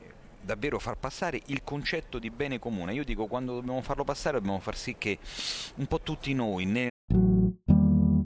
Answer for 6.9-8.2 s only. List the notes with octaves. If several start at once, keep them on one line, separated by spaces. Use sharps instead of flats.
A1 F#3
E2 D#3 G3 A#3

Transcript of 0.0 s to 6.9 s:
davvero far passare il concetto di bene comune. Io dico quando dobbiamo farlo passare dobbiamo far sì che un po' tutti noi nelle